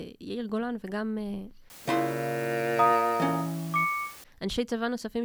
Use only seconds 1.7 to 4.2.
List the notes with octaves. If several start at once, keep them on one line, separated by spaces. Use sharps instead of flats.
A#2 C#3 E4 C6
F5 A#5 D#6
E3 C#4
D6 C#7